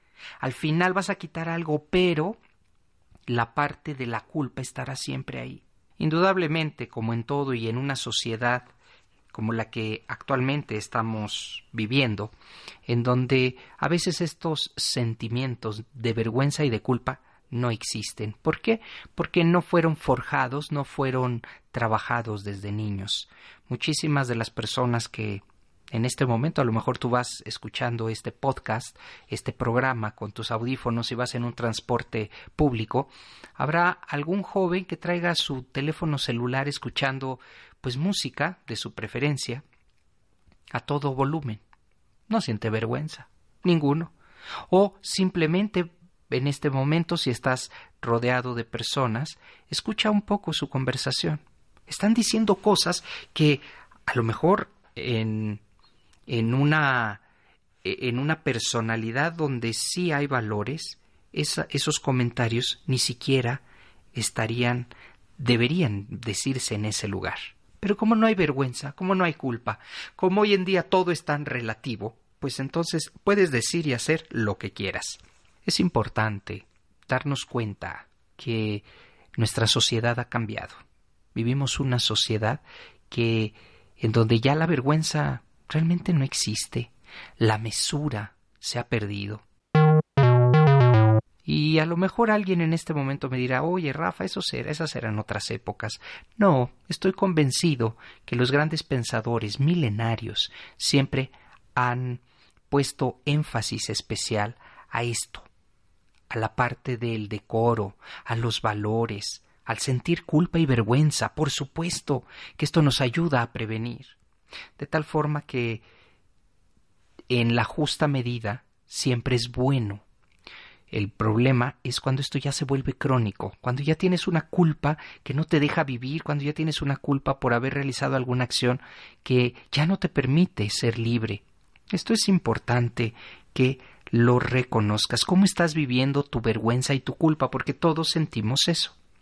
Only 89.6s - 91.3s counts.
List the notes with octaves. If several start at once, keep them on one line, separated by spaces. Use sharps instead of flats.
D#3
C#3
B2
D#3
C#3
B2
A2